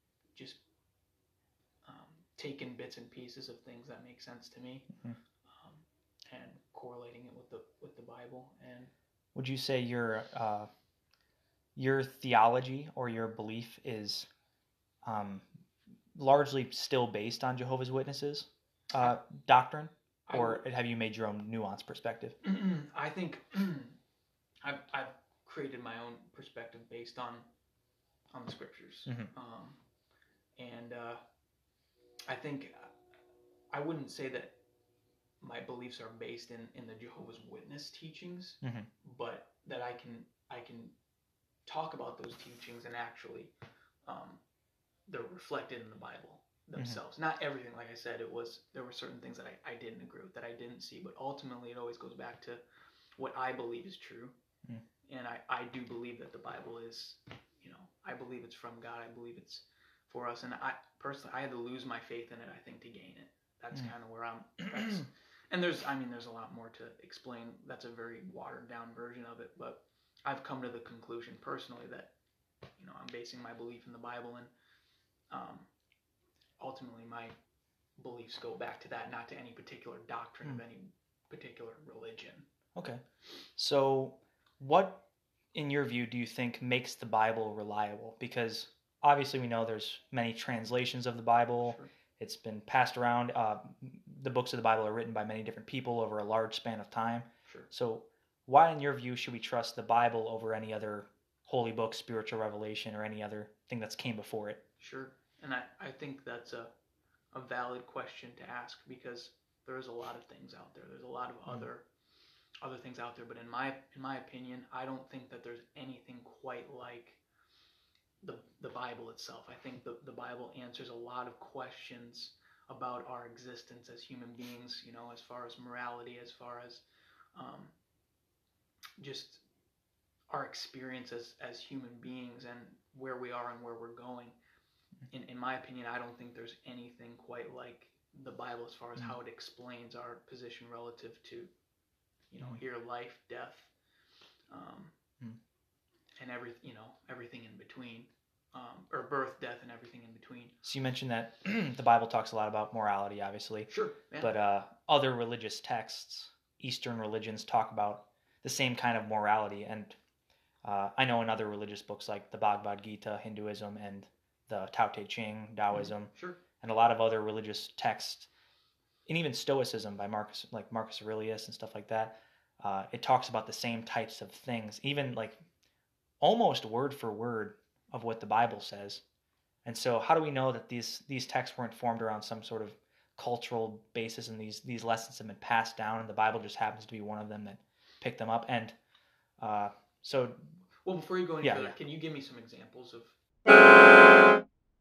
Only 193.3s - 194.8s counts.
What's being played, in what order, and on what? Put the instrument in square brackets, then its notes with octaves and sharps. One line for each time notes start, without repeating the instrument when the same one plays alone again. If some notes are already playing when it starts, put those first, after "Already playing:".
[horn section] F3 F#3 G#3 A3 C4 C#4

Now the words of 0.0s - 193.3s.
just um, taking bits and pieces of things that make sense to me, Mhm. um, and correlating it with the with the Bible. And Would you say your uh, your theology or your belief is um, largely still based on Jehovah's Witnesses uh, doctrine, I or have you made your own nuanced perspective? I think I've, I've created my own perspective based on on the scriptures, Mhm. um, and uh, I think I wouldn't say that my beliefs are based in, in the Jehovah's Witness teachings, Mhm. but that I can I can talk about those teachings and actually um, they're reflected in the Bible themselves. Not everything, like I said, it was there were certain things that I, I didn't agree with, that I didn't see, but ultimately it always goes back to what I believe is true. Mm. And I, I do believe that the Bible is, you know, I believe it's from God. I believe it's for us. And I personally, I had to lose my faith in it, I think, to gain it. That's Mm. kind of where I'm. That's, and there's, I mean, there's a lot more to explain. That's a very watered down version of it. But I've come to the conclusion personally that, you know, I'm basing my belief in the Bible and um, ultimately my beliefs go back to that, not to any particular doctrine of any particular religion. Okay. So, what, in your view, do you think makes the Bible reliable? Because obviously, we know there's many translations of the Bible. Sure. It's been passed around. Uh, the books of the Bible are written by many different people over a large span of time. Sure. So, why, in your view, should we trust the Bible over any other holy book, spiritual revelation, or any other thing that's came before it? Sure. And I, I think that's a, a valid question to ask because there is a lot of things out there. There's a lot of Mm. other other things out there, but in my in my opinion, I don't think that there's anything quite like the the Bible itself. I think the, the Bible answers a lot of questions about our existence as human beings, you know, as far as morality, as far as um, just our experience as, as human beings and where we are and where we're going. In, in my opinion, I don't think there's anything quite like the Bible as far as Mhm. how it explains our position relative to, you know, Mhm. here, life, death, um, Mhm. and every, you know, everything in between, um, or birth, death, and everything in between. So, you mentioned that the Bible talks a lot about morality, obviously. Sure, yeah. But uh, other religious texts, Eastern religions, talk about the same kind of morality. And uh, I know in other religious books like the Bhagavad Gita, Hinduism, and the Tao Te Ching, Taoism, sure, and a lot of other religious texts, and even Stoicism by Marcus, like Marcus Aurelius and stuff like that. Uh, it talks about the same types of things, even like almost word for word of what the Bible says. And so, how do we know that these these texts weren't formed around some sort of cultural basis, and these these lessons have been passed down, and the Bible just happens to be one of them that picked them up? And uh, so, Well, before you go any Yeah, further, yeah. can you give me some examples of,